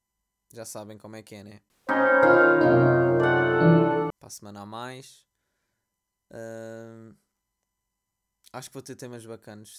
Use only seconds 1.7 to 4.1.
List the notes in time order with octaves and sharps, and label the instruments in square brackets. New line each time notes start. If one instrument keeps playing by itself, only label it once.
[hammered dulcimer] C#4 D#4 G4 [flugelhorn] C5 [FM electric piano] B5 G6
[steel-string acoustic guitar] D#3 D#4 F4 [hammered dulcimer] F5
[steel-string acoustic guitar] F#2 C3 F4 [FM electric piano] D#4 [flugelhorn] A#4
[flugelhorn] A4 [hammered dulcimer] D5 F#5
[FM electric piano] E3 D4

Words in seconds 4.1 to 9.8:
Para a semana a mais. Uh, acho que vou ter temas bacanas.